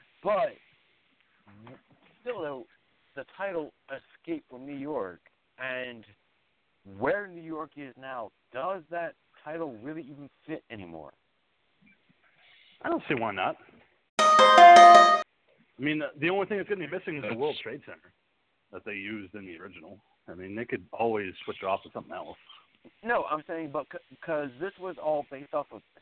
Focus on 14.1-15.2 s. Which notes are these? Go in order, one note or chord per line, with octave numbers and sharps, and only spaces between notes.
D#5
C5
F4
D#5
D#5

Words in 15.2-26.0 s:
I mean, the, the only thing that's going to be missing is the World Trade Center that they used in the original. I mean, they could always switch it off to something else. No, I'm saying, but because this was all based off of